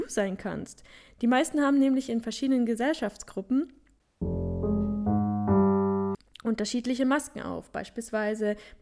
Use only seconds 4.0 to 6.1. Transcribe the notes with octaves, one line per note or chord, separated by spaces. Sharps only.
F1
G#3
G#2
G2